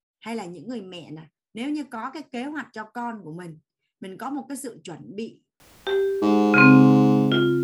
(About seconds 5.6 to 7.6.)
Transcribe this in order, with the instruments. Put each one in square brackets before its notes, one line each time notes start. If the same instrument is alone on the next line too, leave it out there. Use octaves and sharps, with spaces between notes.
[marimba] G4
[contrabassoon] G#2
[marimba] C#3 C4
F4